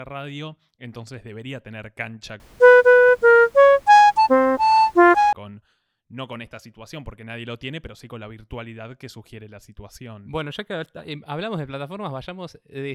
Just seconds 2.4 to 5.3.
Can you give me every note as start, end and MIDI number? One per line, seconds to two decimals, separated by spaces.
2.61 2.80 71
2.85 3.13 71
3.22 3.44 70
3.55 3.75 73
3.87 4.09 80
4.17 4.26 81
4.30 4.58 60
4.58 4.85 81
4.96 5.15 65
5.15 5.30 80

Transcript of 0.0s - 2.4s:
radio, entonces debería tener cancha